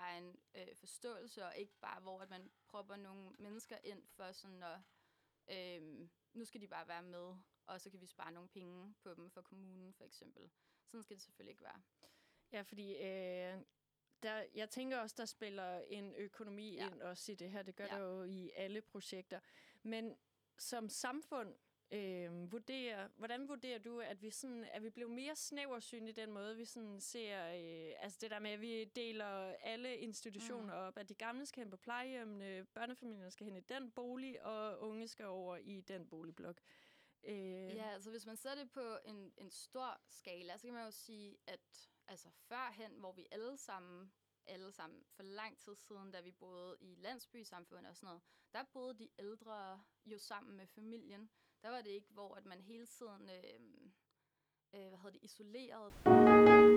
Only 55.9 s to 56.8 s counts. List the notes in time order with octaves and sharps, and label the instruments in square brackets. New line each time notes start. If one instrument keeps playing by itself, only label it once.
[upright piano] A#2 G#3 D#4 [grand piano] F#4
[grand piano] G#4
G#4